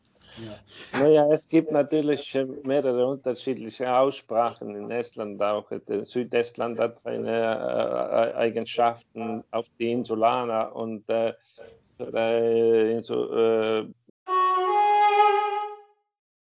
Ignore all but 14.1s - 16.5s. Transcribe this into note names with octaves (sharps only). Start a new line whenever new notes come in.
F#4
G#4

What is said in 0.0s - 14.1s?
ja. Naja, es gibt natürlich äh, mehrere unterschiedliche Aussprachen in Estland auch. Südestland hat seine äh, Eigenschaften auf die Insulaner und äh, äh, so, äh,